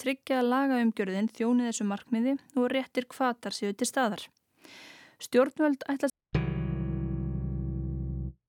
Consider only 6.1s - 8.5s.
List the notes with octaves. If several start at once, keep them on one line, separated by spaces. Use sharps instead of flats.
C2 D#3 E3 F#3